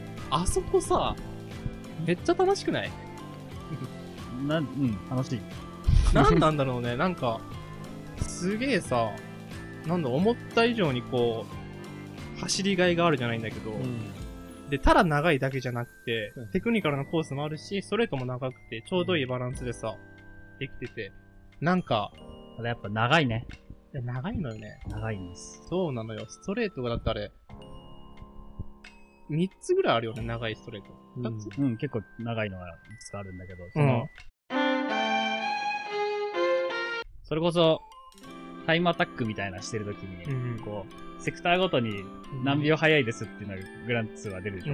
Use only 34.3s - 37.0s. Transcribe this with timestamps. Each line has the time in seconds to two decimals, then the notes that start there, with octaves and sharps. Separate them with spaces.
34.50 C4 D4
34.89 A3 G5
35.40 G#5
35.89 G#4
36.34 F4 C5
36.70 A#4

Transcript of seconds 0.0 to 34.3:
あそこさ、めっちゃ楽しくない？な、うん、楽しい。なんなんだろうね、なんか、すげえさ、なんだ、思った以上にこう、走りがいがあるじゃないんだけど、で、ただ長いだけじゃなくてうん、テクニカルなコースもあるし、ストレートも長くて、ちょうどいいバランスでさ、できてて、なんか、ただやっぱ長いね。いや長いのよね。長いんです。そうなのよ。ストレートがだってあれ、3つぐらいあるよね、長いストレート。2つ、うん、結構長いのがいくつかあるんだけど、そうんの、